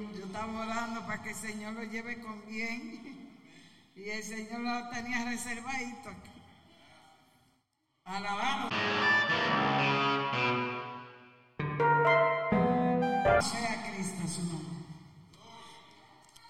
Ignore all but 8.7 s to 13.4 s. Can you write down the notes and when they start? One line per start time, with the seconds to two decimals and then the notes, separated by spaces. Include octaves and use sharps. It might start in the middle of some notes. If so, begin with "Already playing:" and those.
8.71 A2 G#3
9.02 D5
9.29 E3 A#3
9.48 C#2
9.78 C#3
10.33 B2
11.59 D3
11.80 A#4
12.05 E5 C6
12.52 F3 G3 G#3 B3
13.02 G5
13.25 D#1 D5 F5